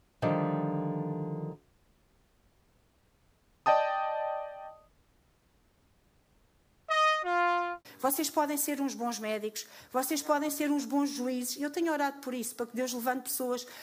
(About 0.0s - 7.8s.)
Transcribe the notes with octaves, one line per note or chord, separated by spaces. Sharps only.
D3 D#3 F3 G3
D5 D#5 G5 A5 D#6
D#5
F4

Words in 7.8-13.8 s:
Vocês podem ser uns bons médicos, vocês podem ser uns bons juízes. Eu tenho orado por isso, para que Deus levante pessoas